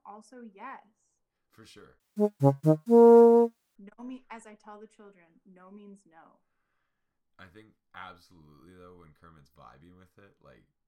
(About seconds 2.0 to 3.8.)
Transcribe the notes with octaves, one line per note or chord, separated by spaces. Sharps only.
G#3
C#3
D#3
A#3